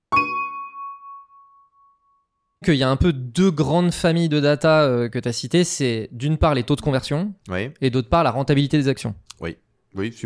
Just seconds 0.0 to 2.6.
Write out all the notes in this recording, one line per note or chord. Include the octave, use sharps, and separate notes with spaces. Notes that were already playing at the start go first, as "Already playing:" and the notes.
C#6 D#7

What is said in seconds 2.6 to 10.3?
qu'il y a un peu deux grandes familles de data euh, que tu as citées. C'est d'une part les taux de conversion Ouais. et d'autre part la rentabilité des actions. Oui, si